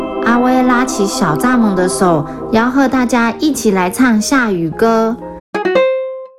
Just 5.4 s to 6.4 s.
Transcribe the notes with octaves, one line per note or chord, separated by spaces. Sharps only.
G#4
F#4
C5